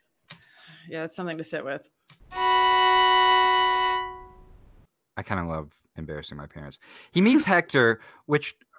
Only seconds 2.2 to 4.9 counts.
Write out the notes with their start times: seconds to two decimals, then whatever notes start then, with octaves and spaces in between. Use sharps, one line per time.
2.35 F#4 B5